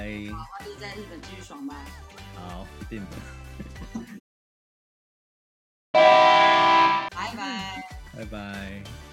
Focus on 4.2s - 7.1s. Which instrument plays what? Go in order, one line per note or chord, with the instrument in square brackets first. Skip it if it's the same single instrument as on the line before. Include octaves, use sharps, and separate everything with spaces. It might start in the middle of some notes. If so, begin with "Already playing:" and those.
[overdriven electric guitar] E4 G4 [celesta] D#5 F#5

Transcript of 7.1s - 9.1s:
拜拜。拜拜。